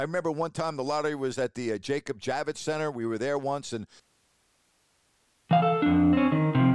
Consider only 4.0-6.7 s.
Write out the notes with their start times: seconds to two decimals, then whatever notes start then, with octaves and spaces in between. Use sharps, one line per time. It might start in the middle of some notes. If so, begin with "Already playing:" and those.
5.51 E3 F5
5.62 A4
5.82 F2 D4
6.13 C4 C#4
6.32 D#3
6.55 C3 F3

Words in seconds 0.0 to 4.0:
remember one time the lottery was at the uh, Jacob Javits Center. We were there once, and